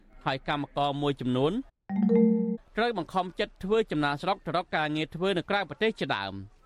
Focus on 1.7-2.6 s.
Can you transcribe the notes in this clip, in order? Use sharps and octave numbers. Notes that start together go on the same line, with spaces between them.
G3
A3
F#3
A#4
A3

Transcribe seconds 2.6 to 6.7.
ត្រូវបង្ខំចិត្តធ្វើចំណាកស្រុកទៅរកការងារធ្វើនៅក្រៅប្រទេសជាដើម